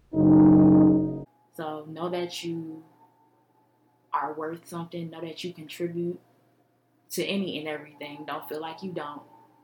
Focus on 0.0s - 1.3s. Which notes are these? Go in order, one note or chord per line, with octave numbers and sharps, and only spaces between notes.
F#1 D#4